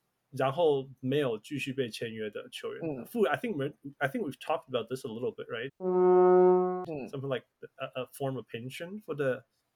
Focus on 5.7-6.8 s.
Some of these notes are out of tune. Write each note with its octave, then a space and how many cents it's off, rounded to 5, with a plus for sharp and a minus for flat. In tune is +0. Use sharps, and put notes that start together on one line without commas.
F#3 -30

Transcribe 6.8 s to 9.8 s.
嗯 Something like a, a form of pension for the